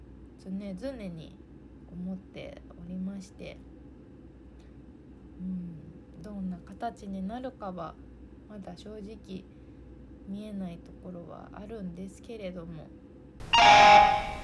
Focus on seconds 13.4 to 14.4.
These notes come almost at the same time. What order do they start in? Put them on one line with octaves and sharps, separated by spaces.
A#5 F5 G#5 D#5 G5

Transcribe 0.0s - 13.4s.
常々に思っておりまして。うん。どんな形になるかはまだ正直見えないところはあるんですけれども